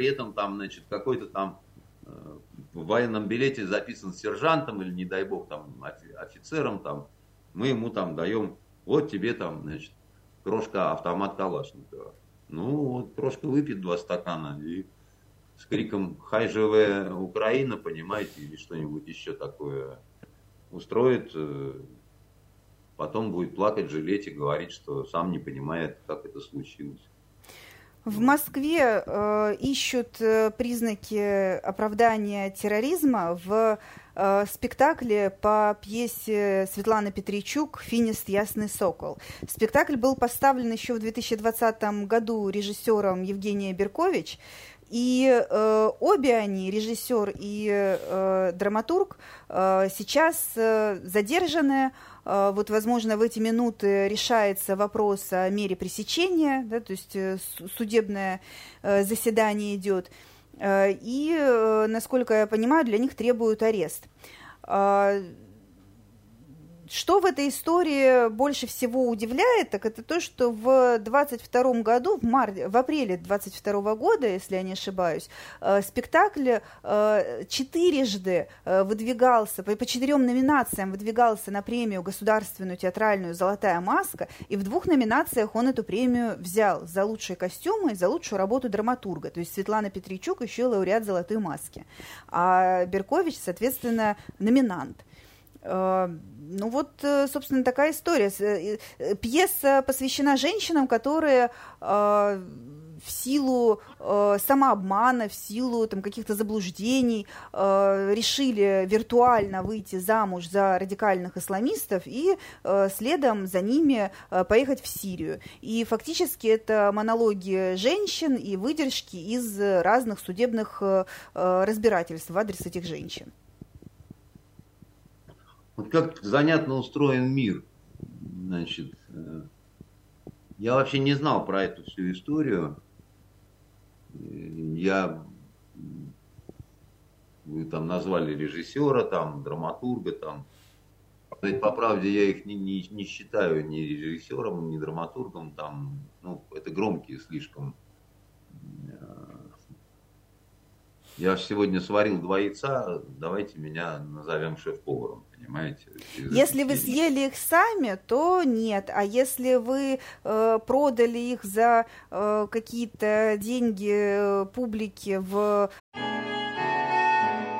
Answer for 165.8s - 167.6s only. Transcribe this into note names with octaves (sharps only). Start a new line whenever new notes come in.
E2 B2 A3 D4 G#4
G#4
C#3 E3 B3 D4 F#4 A4
F#4 A4
A2 G#3 B3 D4